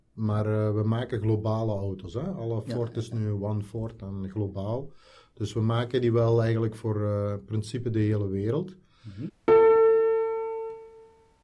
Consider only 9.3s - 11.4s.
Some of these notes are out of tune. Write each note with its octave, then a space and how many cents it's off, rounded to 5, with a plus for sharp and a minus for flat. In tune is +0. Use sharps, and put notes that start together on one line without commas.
A4 +30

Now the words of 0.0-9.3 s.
maar eh, we maken globale auto's. Hè? Alle Ja, Ford is nu One Ford en globaal. Dus we maken die wel eigenlijk voor eh principe de hele wereld.